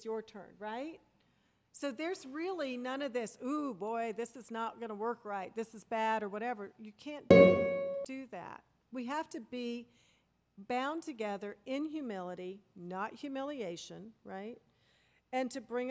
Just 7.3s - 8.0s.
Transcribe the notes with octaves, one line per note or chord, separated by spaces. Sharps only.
C#5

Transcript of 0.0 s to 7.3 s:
your turn, right? So there's really none of this, ooh, boy, this is not going to work right, this is bad, or whatever. You can't